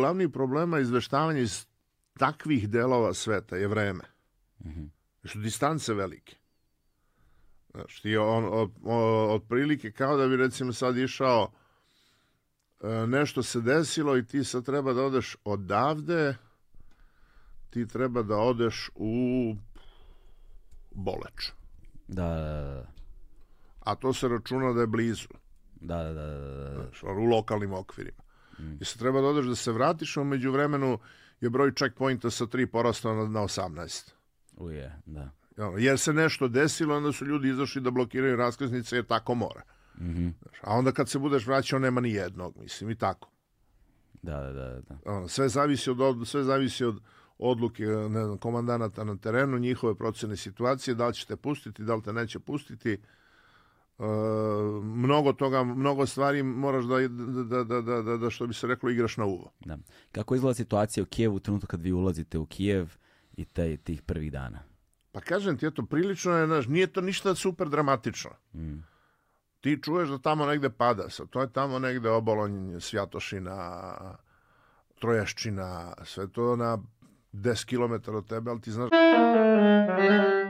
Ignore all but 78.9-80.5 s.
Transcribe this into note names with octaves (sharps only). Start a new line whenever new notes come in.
E4
A#3
A3
G#3
F#3
G3
G#3
G3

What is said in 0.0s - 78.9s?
glavnih problema izveštavanja iz takvih delova sveta je vreme. Mm -hmm. Su distance velike. Znaš, ti on, od, od prilike kao da bi recimo sad išao nešto se desilo i ti sad treba da odeš odavde ti treba da odeš u Boleč. Da, da, da. A to se računa da je blizu. Da, da, da. da. Znaš, u lokalnim okvirima. Mm. I se treba da odeš da se vratiš, a među vremenu je broj checkpointa sa 3 porastao na, na 18. Uje, da. Jer se nešto desilo, onda su ljudi izašli da blokiraju raskaznice, jer tako mora. Mm -hmm. A onda kad se budeš vraćao, nema ni jednog, mislim, i tako. Da, da, da. da. Sve zavisi od, sve zavisi od, odluke ne znam, komandanata na terenu, njihove procene situacije, da li ćete pustiti, da li te neće pustiti. E, mnogo toga, mnogo stvari moraš da, da, da, da, da, da što bi se reklo, igraš na uvo. Da. Kako izgleda situacija u Kijevu u trenutku kad vi ulazite u Kijev i taj, tih prvih dana? Pa kažem ti, eto, prilično je, znaš, nije to ništa super dramatično. Mm. Ti čuješ da tamo negde pada, sa to je tamo negde obolonj Svjatošina, Troješčina, sve to na 10 km od tebe, ali ti znaš